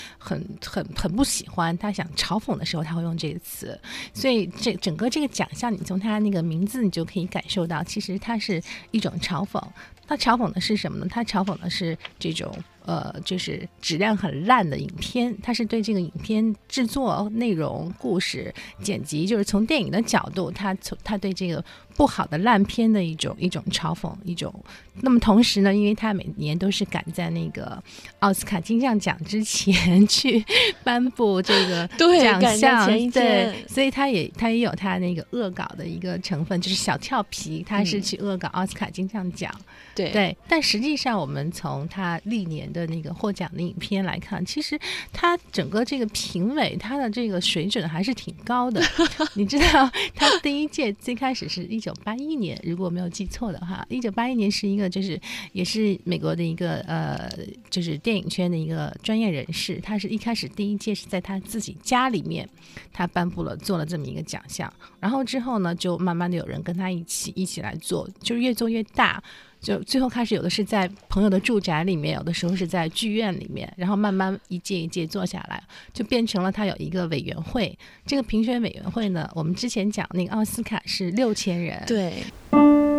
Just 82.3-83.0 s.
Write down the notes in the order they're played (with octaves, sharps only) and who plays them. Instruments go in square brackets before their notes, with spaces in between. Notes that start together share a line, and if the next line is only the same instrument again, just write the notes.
[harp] D4